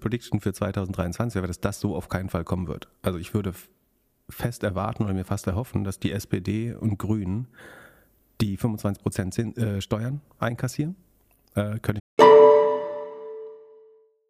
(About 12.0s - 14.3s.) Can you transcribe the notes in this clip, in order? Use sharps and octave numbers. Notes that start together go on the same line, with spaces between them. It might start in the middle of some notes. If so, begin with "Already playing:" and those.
A4 D5 A#5 B5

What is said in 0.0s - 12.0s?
Prediction für 2023 wäre, dass das so auf keinen Fall kommen wird. Also ich würde fest erwarten oder mir fast erhoffen, dass die SPD und Grünen die 25 Prozent äh, Steuern einkassieren äh, könnte